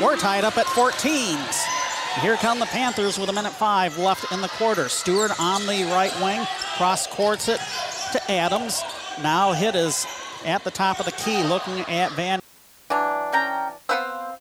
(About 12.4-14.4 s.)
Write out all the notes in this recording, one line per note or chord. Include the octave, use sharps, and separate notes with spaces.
E3 F#3 D4
C#4 G5 A#5
B3 C4 B4 C5 F5 E6